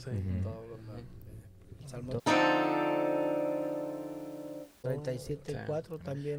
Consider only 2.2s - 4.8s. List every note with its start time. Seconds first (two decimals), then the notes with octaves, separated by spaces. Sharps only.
2.26 D3 F3 C4 D4 D#4 A4